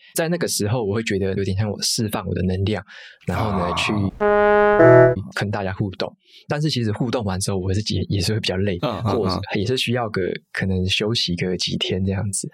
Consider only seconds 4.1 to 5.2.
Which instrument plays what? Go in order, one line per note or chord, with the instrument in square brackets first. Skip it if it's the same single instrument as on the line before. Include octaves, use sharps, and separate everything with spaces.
[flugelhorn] G#3
[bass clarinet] B2 [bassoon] E3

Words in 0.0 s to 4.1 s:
在那个时候，我会觉得有点像我释放我的能量，然后呢，去